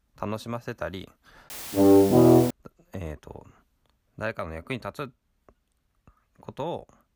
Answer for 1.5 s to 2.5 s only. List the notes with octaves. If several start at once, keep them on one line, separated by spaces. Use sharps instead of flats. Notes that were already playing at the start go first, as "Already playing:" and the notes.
G2
E2 B2